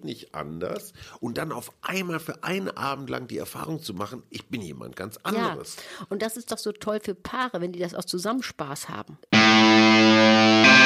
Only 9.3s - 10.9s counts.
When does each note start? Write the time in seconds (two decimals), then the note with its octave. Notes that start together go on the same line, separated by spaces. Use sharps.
9.33 A2
10.64 C3